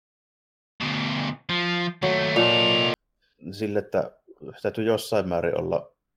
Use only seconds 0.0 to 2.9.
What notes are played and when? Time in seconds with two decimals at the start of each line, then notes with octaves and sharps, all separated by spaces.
0.81 D2 B2
1.49 F3
2.03 D#2 F#3 A3
2.36 A#2 D#4 A4 F7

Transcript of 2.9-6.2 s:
sille, että täytyy jossain määrin olla